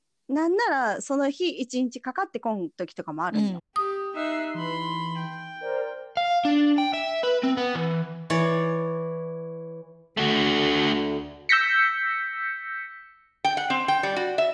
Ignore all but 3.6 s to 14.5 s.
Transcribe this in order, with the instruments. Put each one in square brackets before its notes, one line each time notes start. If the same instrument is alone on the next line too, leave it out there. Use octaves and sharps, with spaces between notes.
[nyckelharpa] G4 [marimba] D#6
[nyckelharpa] D#4 E5 [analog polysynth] E6 F#6 C7
[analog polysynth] E3 [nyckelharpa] B5 C6
[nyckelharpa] G5
[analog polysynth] A#4 C5 D5
[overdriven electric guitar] F5
D4
G5
E5
B4
C4
B3
E3
[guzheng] E3 C#5 D5
[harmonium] D2 D3 [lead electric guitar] A3 F#4
[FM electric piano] E6 G6 A#6 B6 C#7
[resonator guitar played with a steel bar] G5
F#5
C4
G5
G3
F#4
E5